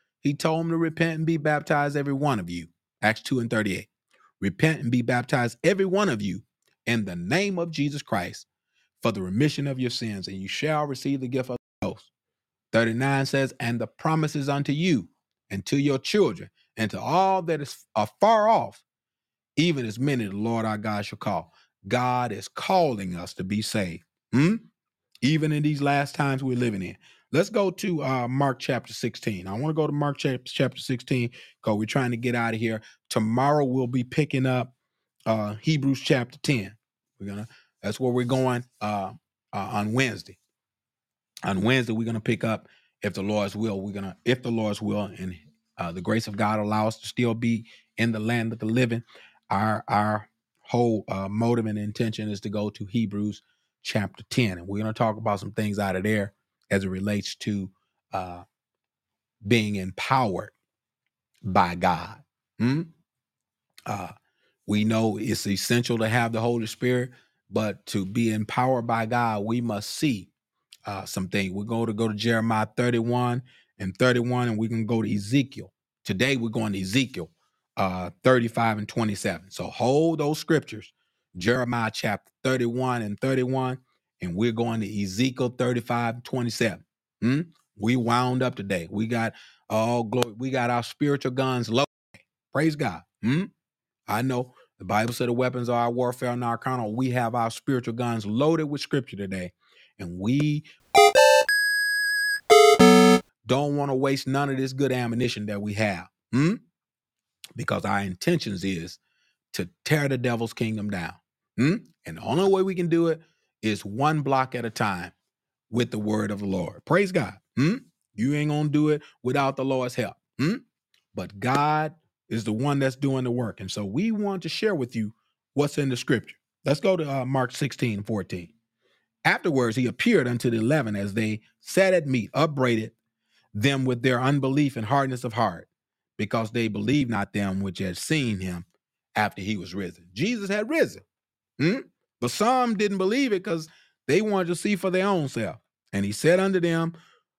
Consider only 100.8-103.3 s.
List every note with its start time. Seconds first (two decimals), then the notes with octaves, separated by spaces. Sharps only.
100.95 G#4 F5 G5
101.15 C5 D5 A5
101.49 G#6
102.50 G#4 A4 F5
102.79 F#3 B3 A4